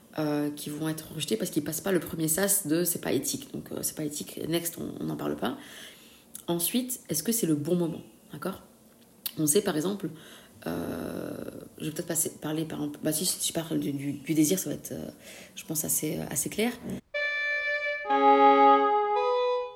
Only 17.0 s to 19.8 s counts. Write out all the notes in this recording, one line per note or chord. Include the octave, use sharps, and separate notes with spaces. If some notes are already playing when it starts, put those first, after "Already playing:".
D5
C#4 G#4
B4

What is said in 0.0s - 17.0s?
qui vont être rejetés parce qu'ils passent pas le premier sas de c'est pas éthique. Donc c'est pas éthique, next, on n'en parle pas. Ensuite, est-ce que c'est le bon moment? D'accord? On sait par exemple, euh, je vais peut-être parler par exemple, bah, si je parle du, désir, ça va être, euh, je pense, assez, euh, assez clair.